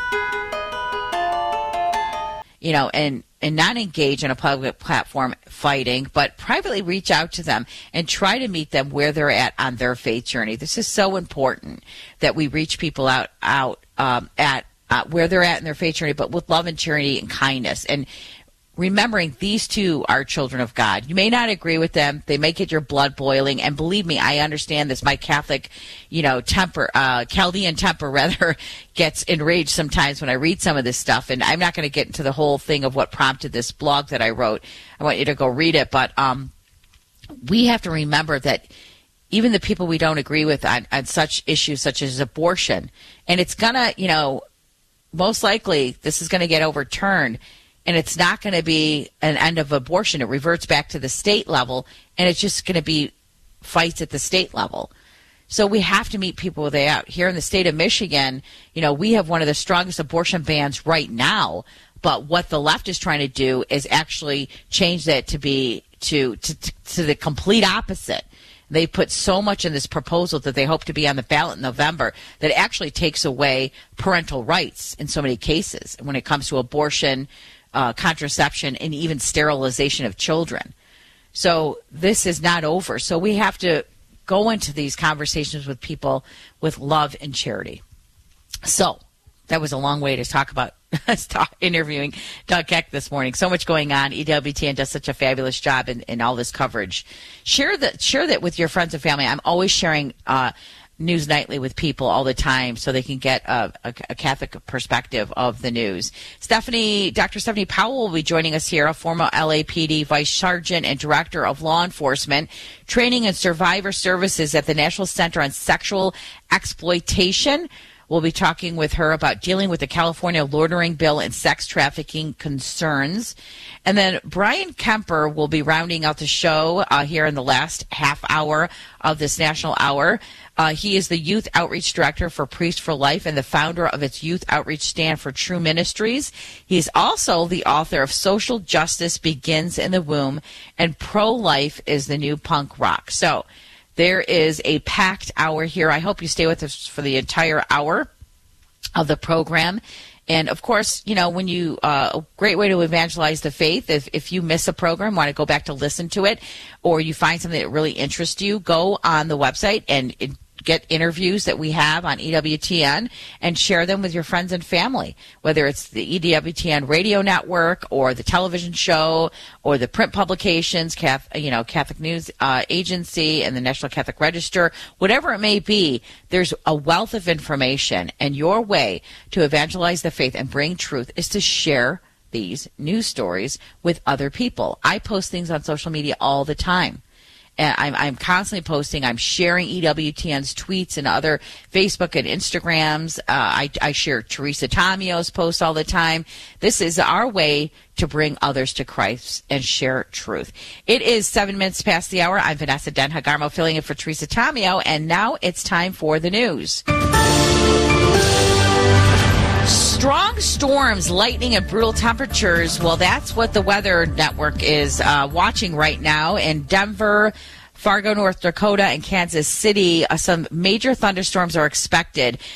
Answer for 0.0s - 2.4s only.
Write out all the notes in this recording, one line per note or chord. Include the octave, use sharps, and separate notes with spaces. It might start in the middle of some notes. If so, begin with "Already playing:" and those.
Already playing: B4
G#4
G#4
D#5
B4
G#4
F4 A5
D5
A4
F4
G#4 A5
D#5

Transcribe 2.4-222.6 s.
you know, and and not engage in a public platform fighting, but privately reach out to them and try to meet them where they're at on their faith journey. This is so important that we reach people out out um, at uh, where they're at in their faith journey, but with love and charity and kindness. And remembering these two are children of God. You may not agree with them. They may get your blood boiling. And believe me, I understand this. My Catholic, you know, temper, uh, Chaldean temper rather gets enraged sometimes when I read some of this stuff. And I'm not going to get into the whole thing of what prompted this blog that I wrote. I want you to go read it. But, um, we have to remember that even the people we don't agree with on, on such issues such as abortion, and it's gonna, you know, most likely this is going to get overturned and it's not going to be an end of abortion. It reverts back to the state level, and it's just going to be fights at the state level. So we have to meet people where they are. Here in the state of Michigan, you know, we have one of the strongest abortion bans right now. But what the left is trying to do is actually change that to be to to, to the complete opposite They put so much in this proposal that they hope to be on the ballot in November that actually takes away parental rights in so many cases when it comes to abortion, uh, contraception, and even sterilization of children. So this is not over. So we have to go into these conversations with people with love and charity. So that was a long way to talk about interviewing Doug Keck this morning. So much going on. EWTN does such a fabulous job in, in all this coverage. Share that share that with your friends and family. I'm always sharing uh, News Nightly with people all the time so they can get a, a, a, Catholic perspective of the news. Stephanie, Dr. Stephanie Powell will be joining us here, a former LAPD Vice Sergeant and Director of Law Enforcement, Training and Survivor Services at the National Center on Sexual Exploitation. We'll be talking with her about dealing with the California loitering bill and sex trafficking concerns. And then Brian Kemper will be rounding out the show uh, here in the last half hour of this national hour. Uh, he is the youth outreach director for Priest for Life and the founder of its youth outreach stand for True Ministries. He's also the author of Social Justice Begins in the Womb and Pro Life is the New Punk Rock. So, there is a packed hour here. I hope you stay with us for the entire hour of the program. And of course, you know, when you, uh, a great way to evangelize the faith, if, if you miss a program, want to go back to listen to it, or you find something that really interests you, go on the website and, and get interviews that we have on EWTN and share them with your friends and family, whether it's the EWTN radio network or the television show or the print publications, Catholic, you know, Catholic News uh, Agency and the National Catholic Register, whatever it may be. There's a wealth of information, and your way to evangelize the faith and bring truth is to share these news stories with other people. I post things on social media all the time. I'm, I'm constantly posting. I'm sharing EWTN's tweets and other Facebook and Instagrams. Uh, I, I share Teresa Tomeo's posts all the time. This is our way to bring others to Christ and share truth. It is seven minutes past the hour. I'm Vanessa Denha Garmo filling in for Teresa Tomeo, and now it's time for the news. Strong storms, lightning, and brutal temperatures. Well, that's what the Weather Network is uh, watching right now in Denver. Fargo, North Dakota, and Kansas City, uh, some major thunderstorms are expected.